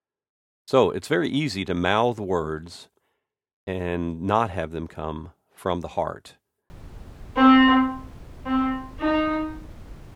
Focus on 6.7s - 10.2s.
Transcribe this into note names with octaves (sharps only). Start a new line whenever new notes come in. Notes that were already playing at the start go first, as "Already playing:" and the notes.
C4
C4
D#4